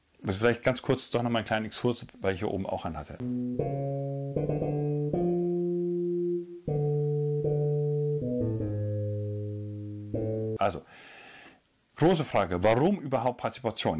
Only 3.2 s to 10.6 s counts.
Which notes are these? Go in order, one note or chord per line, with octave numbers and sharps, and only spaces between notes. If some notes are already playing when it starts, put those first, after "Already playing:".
Already playing: B2
C#3
D3
D3
D3
F3
D3
D3
B2
A2
G#2
A2